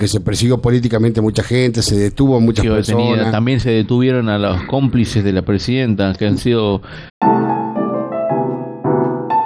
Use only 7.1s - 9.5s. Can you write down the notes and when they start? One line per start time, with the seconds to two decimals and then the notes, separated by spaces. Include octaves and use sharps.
7.22 C2 C3 E3 A3 A5
7.49 G#5
7.76 C2 C3 E3 A3 D5
7.94 C5
8.12 E5
8.29 D2 C3 E3 B3 G#5
8.84 D2 C3 E3 B3
9.30 A5